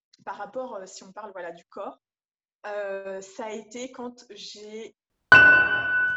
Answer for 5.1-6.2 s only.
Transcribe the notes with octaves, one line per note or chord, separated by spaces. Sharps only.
F#6 E7